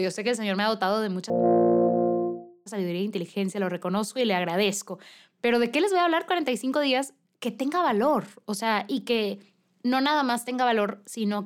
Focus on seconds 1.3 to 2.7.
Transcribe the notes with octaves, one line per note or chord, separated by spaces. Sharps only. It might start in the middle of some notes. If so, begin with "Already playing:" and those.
Already playing: A#2 F3
F4
F4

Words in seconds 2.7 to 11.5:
sabiduría e inteligencia, lo reconozco y le agradezco. Pero ¿de qué les voy a hablar 45 días que tenga valor? O sea, y que no nada más tenga valor, sino